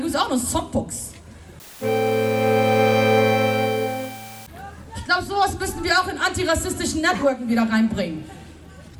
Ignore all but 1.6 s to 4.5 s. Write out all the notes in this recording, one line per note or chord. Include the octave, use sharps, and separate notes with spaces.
A2 C4 A4 G5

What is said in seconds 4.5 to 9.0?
Ich glaube, sowas müssen wir auch in antirassistischen Networken wieder reinbringen.